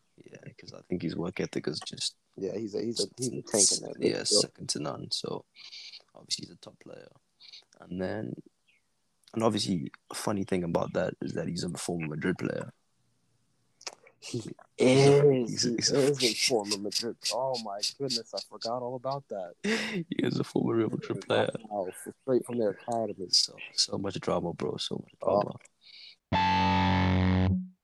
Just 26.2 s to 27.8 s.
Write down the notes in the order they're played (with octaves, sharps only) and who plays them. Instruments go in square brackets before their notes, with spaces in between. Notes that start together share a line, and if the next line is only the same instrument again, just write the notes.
[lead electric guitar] F#2 A5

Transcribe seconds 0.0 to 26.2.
Yeah, because I think his work ethic is just yeah. He's a he's a he's a tank in that. yeah, midfield. second to none. So obviously he's a top player, and then and obviously a funny thing about that is that he's a former Madrid player. He is. He's- He he's- is a former Madrid. Oh my goodness, I forgot all about that. he is a former Real Madrid player. Wow, straight from their academy. So so much drama, bro. So much Oh, drama.